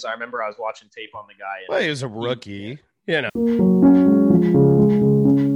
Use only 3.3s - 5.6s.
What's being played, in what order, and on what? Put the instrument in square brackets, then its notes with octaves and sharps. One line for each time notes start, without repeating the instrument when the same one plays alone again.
[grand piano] A#3
F#3
C#4
G#3
F3
C#3
G#3
C#3
C#4